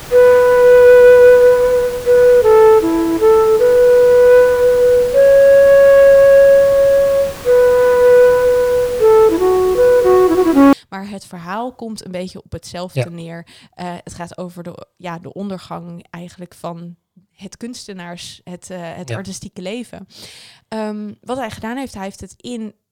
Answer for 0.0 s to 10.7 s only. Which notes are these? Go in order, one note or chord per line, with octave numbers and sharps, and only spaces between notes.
B4
B4
A4
E4
A4
B4
C#5
B4
A4
E4
F#4
B4
F#4
E4
F#4
E4
C#4